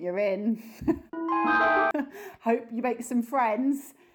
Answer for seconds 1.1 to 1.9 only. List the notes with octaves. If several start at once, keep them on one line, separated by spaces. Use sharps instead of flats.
E4
G#5 C6
A#3 D#4 G#5 D#6 G6
A4 E5 G5
G4 D6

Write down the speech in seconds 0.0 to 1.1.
You're in.